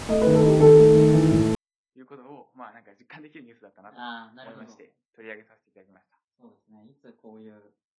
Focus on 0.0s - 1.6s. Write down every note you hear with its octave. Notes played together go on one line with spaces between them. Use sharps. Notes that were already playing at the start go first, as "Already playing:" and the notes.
A3 D#5
B4
D#3
A4
D#4 G4
D#3 A4
A3
D#3
E3
A2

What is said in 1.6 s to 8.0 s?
いうことを、まあなんか実感できるニュースだったなと思いまして、取り上げさせていただきました。そうですね。いつこういう